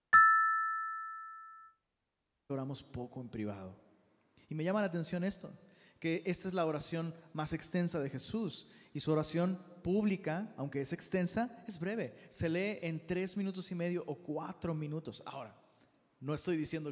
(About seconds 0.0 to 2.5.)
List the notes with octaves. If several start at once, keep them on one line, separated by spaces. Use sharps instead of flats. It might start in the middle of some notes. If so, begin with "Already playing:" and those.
E6 A6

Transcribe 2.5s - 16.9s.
oramos poco en privado. Y me llama la atención esto, que esta es la oración más extensa de Jesús. Y su oración pública, aunque es extensa, es breve. Se lee en tres minutos y medio o cuatro minutos. Ahora, no estoy diciendo